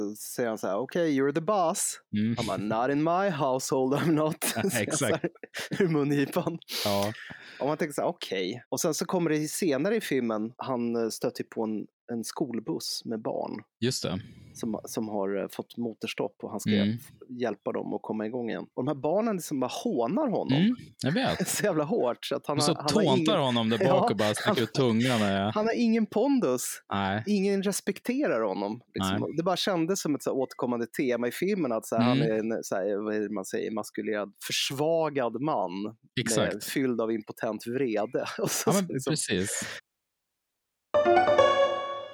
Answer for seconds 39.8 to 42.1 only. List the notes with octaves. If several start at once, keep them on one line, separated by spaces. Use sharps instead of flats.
D5
F4
F#5
D5
C#5